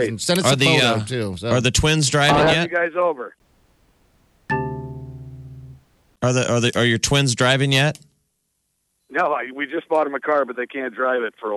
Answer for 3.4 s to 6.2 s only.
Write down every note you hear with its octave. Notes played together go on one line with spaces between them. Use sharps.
D2 C3 G4 A5 A6